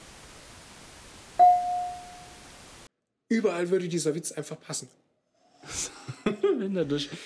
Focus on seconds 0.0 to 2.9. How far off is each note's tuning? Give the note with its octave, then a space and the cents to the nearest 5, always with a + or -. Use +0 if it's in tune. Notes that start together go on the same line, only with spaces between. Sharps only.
F5 +45